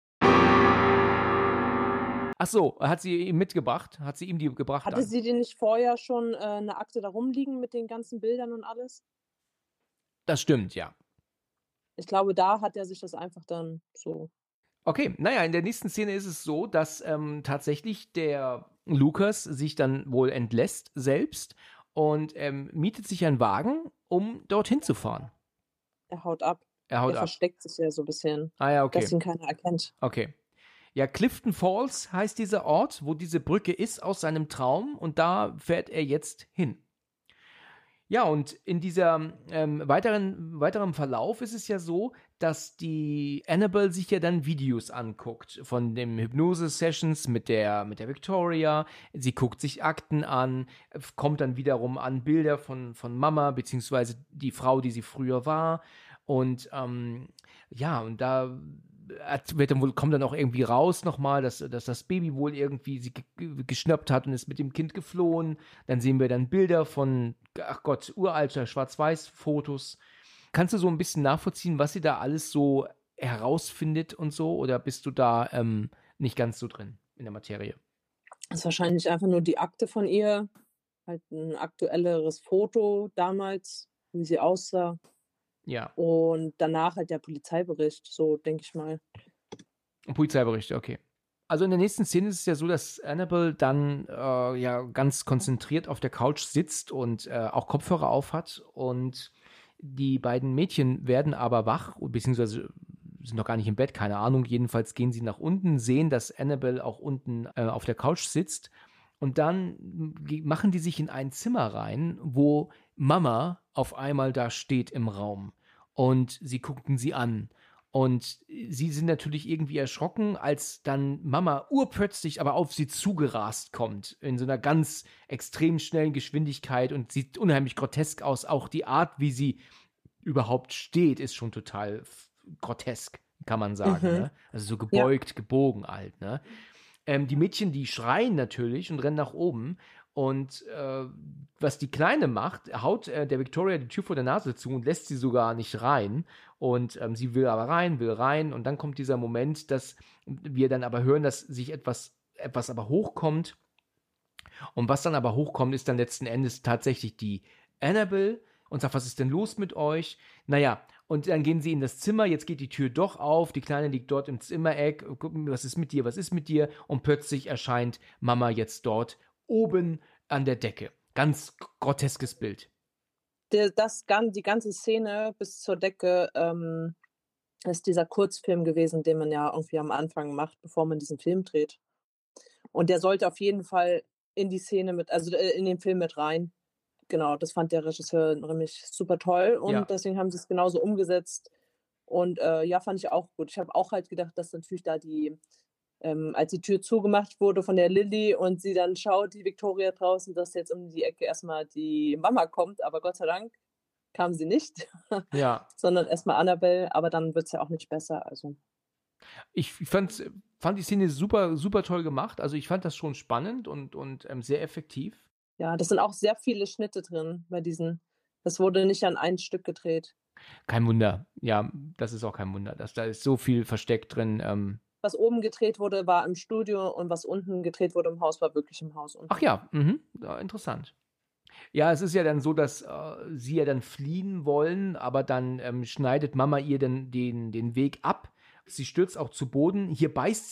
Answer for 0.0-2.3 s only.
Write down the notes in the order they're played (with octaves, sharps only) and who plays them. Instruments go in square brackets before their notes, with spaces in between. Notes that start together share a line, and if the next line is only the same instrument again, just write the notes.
[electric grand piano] G1 F2 A#2 B3 G4 C#6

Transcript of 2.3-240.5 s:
Ach so, hat sie ihm mitgebracht? Hat sie ihm die gebracht? Hatte dann? sie die nicht vorher schon äh, eine Akte da rumliegen mit den ganzen Bildern und alles? Das stimmt, ja. Ich glaube, da hat er sich das einfach dann so. Okay, naja, in der nächsten Szene ist es so, dass ähm, tatsächlich der Lukas sich dann wohl entlässt selbst und ähm, mietet sich einen Wagen, um dorthin zu fahren. Er haut ab. Er haut er ab. versteckt sich ja so ein bisschen, Ah ja, okay. dass ihn keiner erkennt. Okay. Ja, Clifton Falls heißt dieser Ort, wo diese Brücke ist aus seinem Traum und da fährt er jetzt hin. Ja, und in dieser ähm, weiteren, weiteren Verlauf ist es ja so, dass die Annabelle sich ja dann Videos anguckt von den Hypnose-Sessions mit der, mit der Victoria. Sie guckt sich Akten an, kommt dann wiederum an Bilder von, von Mama, beziehungsweise die Frau, die sie früher war. Und ähm, ja, und da wird dann wohl, kommt dann auch irgendwie raus nochmal, dass, dass das Baby wohl irgendwie sie ge- geschnappt hat und ist mit dem Kind geflohen. Dann sehen wir dann Bilder von, ach Gott, uralter Schwarz-Weiß-Fotos. Kannst du so ein bisschen nachvollziehen, was sie da alles so herausfindet und so? Oder bist du da ähm, nicht ganz so drin in der Materie? Das ist wahrscheinlich einfach nur die Akte von ihr. Halt ein aktuelleres Foto damals, wie sie aussah. Ja, Und danach halt der Polizeibericht, so denke ich mal. Polizeibericht, okay. Also in der nächsten Szene ist es ja so, dass Annabelle dann äh, ja ganz konzentriert auf der Couch sitzt und äh, auch Kopfhörer auf hat und die beiden Mädchen werden aber wach, beziehungsweise sind noch gar nicht im Bett, keine Ahnung. Jedenfalls gehen sie nach unten, sehen, dass Annabelle auch unten äh, auf der Couch sitzt und dann machen die sich in ein Zimmer rein, wo Mama auf einmal da steht im Raum und sie guckten sie an. Und sie sind natürlich irgendwie erschrocken, als dann Mama urplötzlich aber auf sie zugerast kommt, in so einer ganz extrem schnellen Geschwindigkeit und sieht unheimlich grotesk aus. Auch die Art, wie sie überhaupt steht, ist schon total grotesk, kann man sagen. Mhm. Ne? Also so gebeugt, gebogen halt. Ne? Ähm, die Mädchen, die schreien natürlich und rennen nach oben. Und äh, was die Kleine macht, haut äh, der Victoria die Tür vor der Nase zu und lässt sie sogar nicht rein. Und ähm, sie will aber rein, will rein. Und dann kommt dieser Moment, dass wir dann aber hören, dass sich etwas, etwas aber hochkommt. Und was dann aber hochkommt, ist dann letzten Endes tatsächlich die Annabelle und sagt, was ist denn los mit euch? Naja, und dann gehen sie in das Zimmer, jetzt geht die Tür doch auf, die Kleine liegt dort im Zimmereck, was ist mit dir, was ist mit dir? Und plötzlich erscheint Mama jetzt dort oben an der Decke. Ganz groteskes Bild. Der, das, die ganze Szene bis zur Decke ähm, ist dieser Kurzfilm gewesen, den man ja irgendwie am Anfang macht, bevor man diesen Film dreht. Und der sollte auf jeden Fall in die Szene mit, also äh, in den Film mit rein. Genau, das fand der Regisseur nämlich super toll und Ja. deswegen haben sie es genauso umgesetzt. Und äh, ja, fand ich auch gut. Ich habe auch halt gedacht, dass natürlich da die, ähm, als die Tür zugemacht wurde von der Lilly und sie dann schaut, die Victoria draußen, dass jetzt um die Ecke erstmal die Mama kommt, aber Gott sei Dank kam sie nicht, Ja, sondern erstmal Annabelle, aber dann wird es ja auch nicht besser. Also ich fand, fand die Szene super, super toll gemacht. Also ich fand das schon spannend und, und ähm, sehr effektiv. ja, das sind auch sehr viele Schnitte drin bei diesen. Das wurde nicht an ein Stück gedreht. Kein Wunder. Ja, das ist auch kein Wunder. dass da ist so viel versteckt drin. Ähm, Was oben gedreht wurde, war im Studio und was unten gedreht wurde im Haus, war wirklich im Haus. unten. Ach ja, mhm, ja, interessant. Ja, es ist ja dann so, dass äh, sie ja dann fliehen wollen, aber dann ähm, schneidet Mama ihr dann den, den Weg ab. Sie stürzt auch zu Boden. Hier beißt